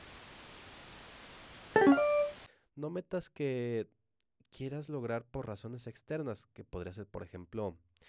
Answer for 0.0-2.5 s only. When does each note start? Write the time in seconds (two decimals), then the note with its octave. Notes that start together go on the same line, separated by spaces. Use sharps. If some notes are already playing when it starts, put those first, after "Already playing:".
1.76 A4
1.81 G4
1.87 C#4
1.92 F5
1.97 D5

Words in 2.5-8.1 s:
no metas que quieras lograr por razones externas, que podría ser, por ejemplo,